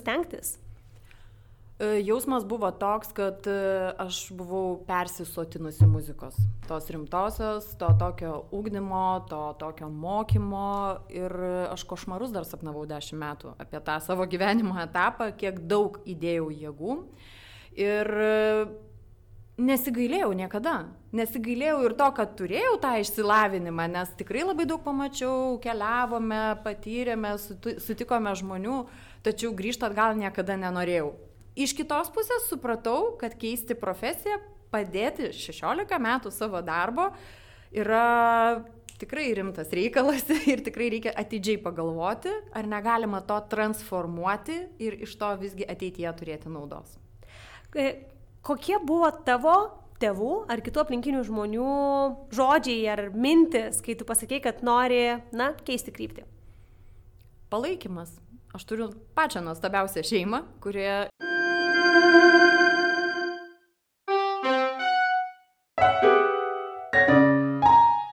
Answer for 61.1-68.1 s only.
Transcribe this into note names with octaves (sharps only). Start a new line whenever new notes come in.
F4 G6
G4
C4
F#5
C#5 E5 F#5
G4 G#4 B4
C#5 F#5 A#6
C#3 D5
G#5 A#5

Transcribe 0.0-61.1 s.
stengtis? E, jausmas buvo toks, kad e, aš buvau persisotinusi muzikos. Tos rimtosios, to tokio ūkdymo, to tokio mokymo ir aš košmarus dar sapnavau dešimt metų apie tą savo gyvenimo etapą, kiek daug įdėjau jėgų. Ir e, nesigailėjau niekada. Nesigailėjau ir to, kad turėjau tą išsilavinimą, nes tikrai labai daug pamačiau, keliavome, patyrėme, sutikome žmonių, tačiau grįžti atgal niekada nenorėjau. Iš kitos pusės supratau, kad keisti profesiją, padėti 16 metų savo darbo yra tikrai rimtas reikalas ir tikrai reikia atidžiai pagalvoti, ar negalima to transformuoti ir iš to visgi ateityje turėti naudos. E, kokie buvo tavo tėvų ar kitų aplinkinių žmonių žodžiai ar mintis, kai tu pasakei, kad nori, na, keisti kryptį? Palaikymas. Aš turiu pačią nuostabiausią šeimą, kurioje